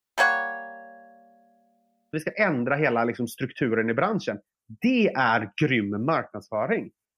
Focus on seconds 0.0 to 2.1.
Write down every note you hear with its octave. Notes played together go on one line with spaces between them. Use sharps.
G3 A#3 C#5 F#5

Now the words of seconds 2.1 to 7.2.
Vi ska ändra hela liksom, strukturen i branschen. Det är grym marknadsföring.